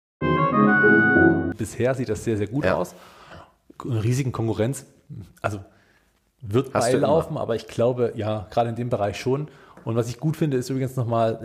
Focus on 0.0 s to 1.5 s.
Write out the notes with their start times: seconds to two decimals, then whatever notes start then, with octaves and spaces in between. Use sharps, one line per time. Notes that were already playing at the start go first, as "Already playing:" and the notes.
0.21 E2 D#3 F#3 C5
0.37 C#5
0.52 C#3 G#3 D#4 D#5
0.67 F#5
0.83 A2 E3 C4 E4 G#4
1.14 F#2 E3 C4